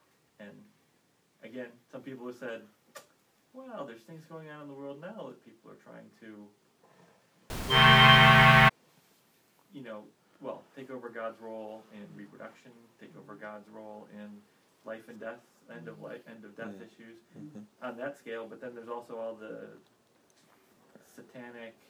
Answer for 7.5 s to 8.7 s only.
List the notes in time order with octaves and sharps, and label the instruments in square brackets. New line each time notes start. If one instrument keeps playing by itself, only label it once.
[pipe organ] C3 D#3 A3 C6